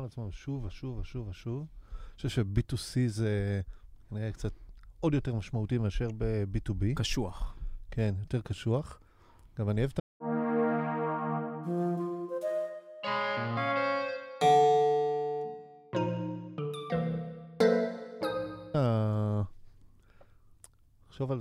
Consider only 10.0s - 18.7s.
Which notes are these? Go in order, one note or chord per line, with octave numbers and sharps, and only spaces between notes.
D#3 A#3
F3
F4
C5
D#5
G#3 C#5 B5
A#2
C#4 F5
C5
D3
A#2 F3 D#4
D3
D6
C2 E3 A#3
F#3 A#3 A4 B4 C5 E5
A#1 G#2 C5 D#6